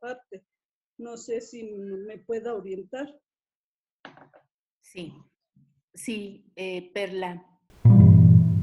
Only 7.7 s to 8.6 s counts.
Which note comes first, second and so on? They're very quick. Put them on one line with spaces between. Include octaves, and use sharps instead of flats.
A#2 G3 E3 G2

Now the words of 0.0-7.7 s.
parte. No sé si me pueda orientar. Sí, sí, eh, Perla,